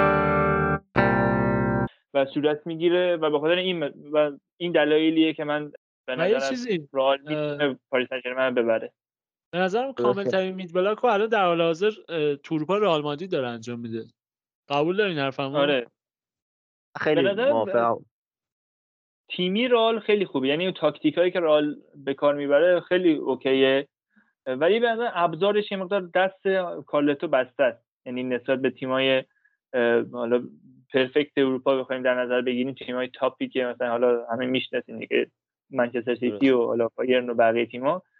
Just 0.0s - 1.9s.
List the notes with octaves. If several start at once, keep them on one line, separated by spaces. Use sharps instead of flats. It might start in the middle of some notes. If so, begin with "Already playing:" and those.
Already playing: D#2 D3 G3 D4
C2 A#2 G3